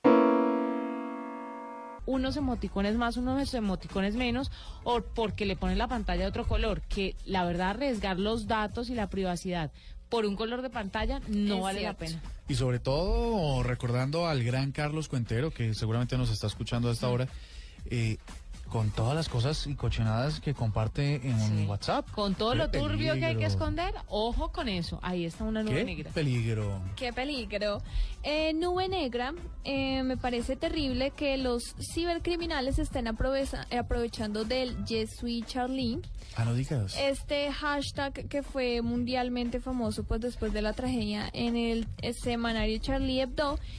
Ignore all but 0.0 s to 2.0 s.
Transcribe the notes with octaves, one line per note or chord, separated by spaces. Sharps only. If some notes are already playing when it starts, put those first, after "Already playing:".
A#3 B3 C#4 E4